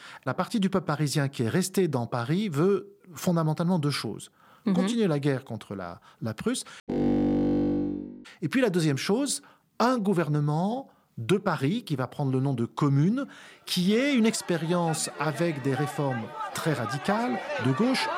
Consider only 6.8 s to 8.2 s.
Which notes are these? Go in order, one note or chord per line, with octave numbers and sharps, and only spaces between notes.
G1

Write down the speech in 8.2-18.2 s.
Et puis la deuxième chose, un gouvernement de Paris qui va prendre le nom de commune, qui est une expérience avec des réformes très radicales de gauche.